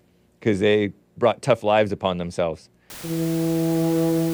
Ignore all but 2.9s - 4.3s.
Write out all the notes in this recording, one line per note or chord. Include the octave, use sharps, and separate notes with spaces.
E3